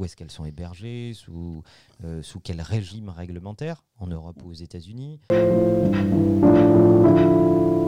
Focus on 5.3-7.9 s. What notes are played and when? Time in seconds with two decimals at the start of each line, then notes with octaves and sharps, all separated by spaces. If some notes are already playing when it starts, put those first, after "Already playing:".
Already playing: A2 F3 C5
5.50 A2 F3
5.81 G2 E3
6.12 G2 E3
6.42 A2 F3 D4
6.73 A2 F3
7.04 D3 F3 E4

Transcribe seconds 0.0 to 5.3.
est-ce qu'elles sont hébergées, sous, euh, sous quel régime réglementaire, en Europe ou aux États-Unis.